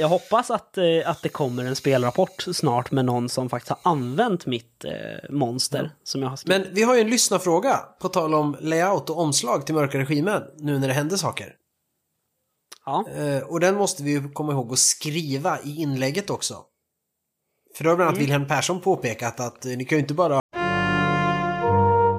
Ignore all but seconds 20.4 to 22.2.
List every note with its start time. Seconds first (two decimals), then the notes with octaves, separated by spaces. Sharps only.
20.55 G1 D3 F#3 F4
21.63 G2 A#4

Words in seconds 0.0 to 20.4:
Jag hoppas att, eh, att det kommer en spelrapport snart med någon som faktiskt har använt mitt eh, monster som jag har skrivit. Men vi har ju en lyssnarfråga på tal om layout och omslag till Mörka Regimen nu när det händer saker. ja, Eh, och den måste vi ju komma ihåg att skriva i inlägget också. För då har bland annat Wilhelm Persson påpekat att eh, ni kan ju inte bara